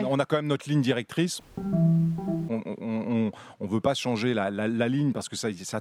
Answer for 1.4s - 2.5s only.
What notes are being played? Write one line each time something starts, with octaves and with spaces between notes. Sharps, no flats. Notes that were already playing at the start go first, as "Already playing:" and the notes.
G3
E3
G3
E3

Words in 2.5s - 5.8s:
On, on, on, on veut pas changer la, la- la ligne parce que ça, a